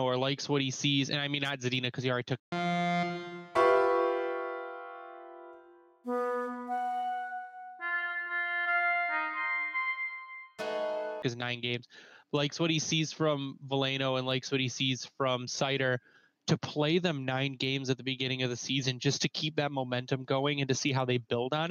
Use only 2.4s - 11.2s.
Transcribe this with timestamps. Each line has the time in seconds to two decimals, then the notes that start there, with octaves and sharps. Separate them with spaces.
2.52 F3
3.55 F4 G4 B4 E5 C#6
6.05 B3
6.68 F#5
7.81 F4
8.29 F4
8.66 F5
9.10 D#4
9.35 C6
9.74 C6
10.59 A3 D#4 F#4 G#4 B4